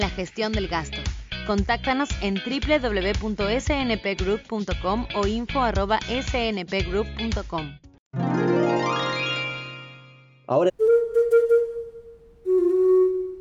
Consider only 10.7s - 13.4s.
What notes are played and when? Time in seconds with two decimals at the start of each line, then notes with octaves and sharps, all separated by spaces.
10.80 A4
10.87 A#4
11.14 A#4
11.31 A#4
11.50 A#4
12.46 F#4
12.59 F4
12.70 F#4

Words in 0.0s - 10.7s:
la gestión del gasto. Contáctanos en www.snpgroup.com o info.snpgroup.com. Ahora,